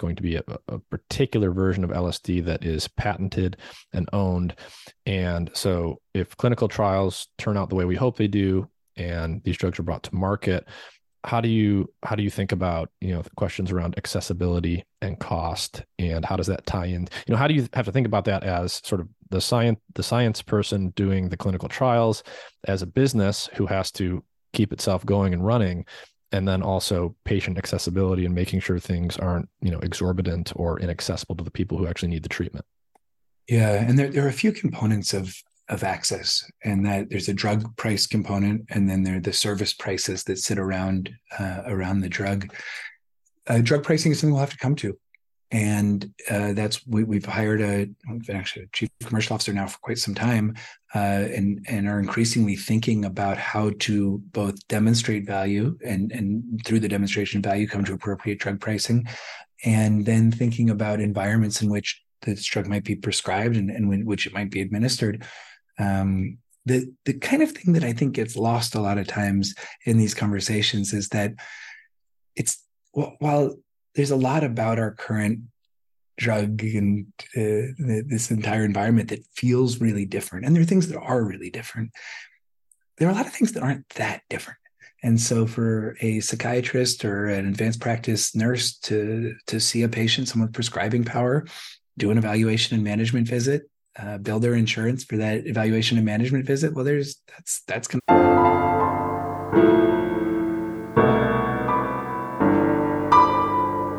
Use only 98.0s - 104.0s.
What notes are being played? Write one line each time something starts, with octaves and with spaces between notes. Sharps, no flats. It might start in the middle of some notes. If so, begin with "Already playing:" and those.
G1 F2 D3 F3 C4 F5 A5
B5
F5 A5
A5 C6
B1 A2 F3 A3
C2 B2 A3
B5 D6
G1 G2 E3
B5 D6